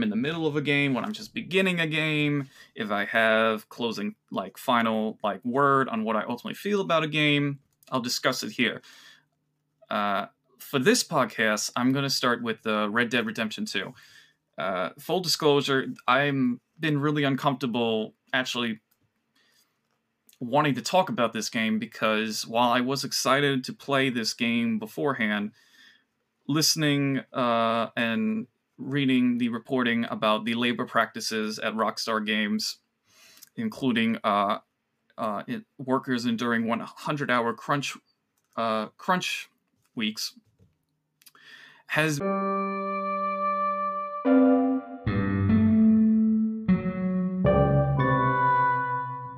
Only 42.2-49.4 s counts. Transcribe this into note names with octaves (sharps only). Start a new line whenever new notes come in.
G3 D5
C4 B4 D5 F5
G2
A3
F#3
C#2 D5 G5
C3 B4 C#6 A6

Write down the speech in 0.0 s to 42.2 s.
in the middle of a game when i'm just beginning a game if i have closing like final like word on what i ultimately feel about a game i'll discuss it here. Uh, for this podcast i'm going to start with uh, red dead redemption 2 uh, full disclosure i'm been really uncomfortable actually wanting to talk about this game because while i was excited to play this game beforehand listening uh, and reading the reporting about the labor practices at Rockstar Games, including uh, uh, it, workers enduring 100-hour crunch uh, crunch weeks, has